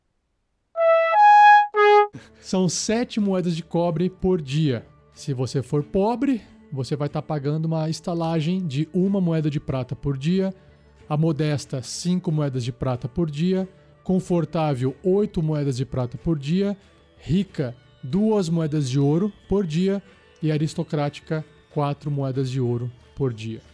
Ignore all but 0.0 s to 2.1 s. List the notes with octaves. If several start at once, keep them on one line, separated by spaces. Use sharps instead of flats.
E5
G#5
G#4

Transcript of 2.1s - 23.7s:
São sete moedas de cobre por dia. Se você for pobre, você vai estar tá pagando uma estalagem de uma moeda de prata por dia a modesta 5 moedas de prata por dia, confortável 8 moedas de prata por dia, rica 2 moedas de ouro por dia e aristocrática 4 moedas de ouro por dia.